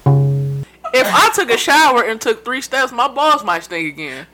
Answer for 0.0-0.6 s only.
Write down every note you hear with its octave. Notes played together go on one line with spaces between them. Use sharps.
C#3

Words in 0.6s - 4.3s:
If I took a shower and took three steps, my balls might stink again.